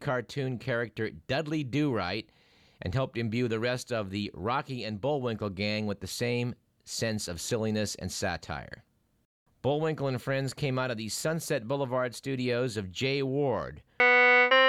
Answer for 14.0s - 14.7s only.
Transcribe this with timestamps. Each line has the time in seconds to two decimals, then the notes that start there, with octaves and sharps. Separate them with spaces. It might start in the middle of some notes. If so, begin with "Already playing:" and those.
Already playing: B3
14.51 C4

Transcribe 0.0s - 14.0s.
cartoon character Dudley Do Right and helped imbue the rest of the Rocky and Bullwinkle gang with the same sense of silliness and satire. Bullwinkle and friends came out of the Sunset Boulevard studios of Jay Ward,